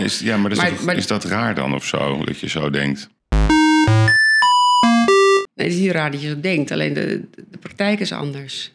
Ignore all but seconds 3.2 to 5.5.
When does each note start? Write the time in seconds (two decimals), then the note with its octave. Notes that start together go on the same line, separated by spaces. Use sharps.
3.32 G#1
3.50 D#4
3.87 A2
4.08 A6
4.42 B5
4.83 A#3
5.08 G4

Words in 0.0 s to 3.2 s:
Is, ja, maar, is, Maar- toch- maar- is dat raar dan of zo, dat je zo denkt?